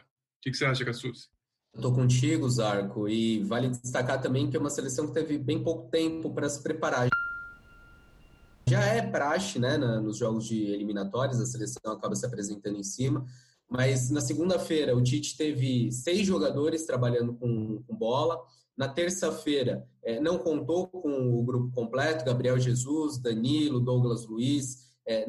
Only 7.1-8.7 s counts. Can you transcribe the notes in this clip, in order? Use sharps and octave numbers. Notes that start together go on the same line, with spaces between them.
F6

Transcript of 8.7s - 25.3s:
Já é praxe, né, na, nos jogos de eliminatórios, a seleção acaba se apresentando em cima, mas na segunda-feira o Tite teve seis jogadores trabalhando com, com bola. Na terça-feira é, não contou com o grupo completo: Gabriel Jesus, Danilo, Douglas Luiz, é,